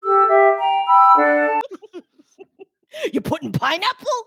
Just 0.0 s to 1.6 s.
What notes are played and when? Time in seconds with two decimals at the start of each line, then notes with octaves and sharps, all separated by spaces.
0.03 G4 A4 E6
0.26 G4 E5
0.57 G5 A#5
0.86 G5 B5 E6
1.15 D4 A4 F#5
1.44 A5